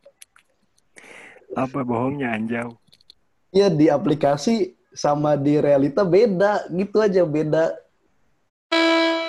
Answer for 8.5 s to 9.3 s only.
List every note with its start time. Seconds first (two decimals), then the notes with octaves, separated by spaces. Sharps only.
8.72 E4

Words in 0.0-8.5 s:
Apa bohongnya anjau? ya di aplikasi sama di realita beda gitu aja beda